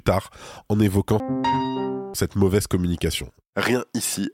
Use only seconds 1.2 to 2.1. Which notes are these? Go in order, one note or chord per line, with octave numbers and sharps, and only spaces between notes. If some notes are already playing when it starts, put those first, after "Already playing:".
Already playing: C4
C3
A#5
C3
G3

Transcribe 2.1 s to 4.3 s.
cette mauvaise communication. Rien ici